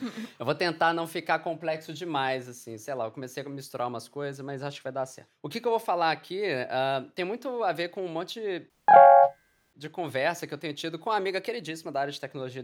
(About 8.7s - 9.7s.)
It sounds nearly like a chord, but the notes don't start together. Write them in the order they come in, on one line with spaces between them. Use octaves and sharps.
G#5 G5 F5 C#5